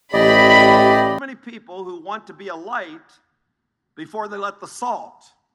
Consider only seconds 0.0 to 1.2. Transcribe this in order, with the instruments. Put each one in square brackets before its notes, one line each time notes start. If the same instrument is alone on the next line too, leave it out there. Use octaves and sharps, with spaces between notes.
[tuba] A1 [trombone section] G4 [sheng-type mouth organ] D5 D#5 [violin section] B5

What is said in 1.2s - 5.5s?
many people who want to be a light before they let the salt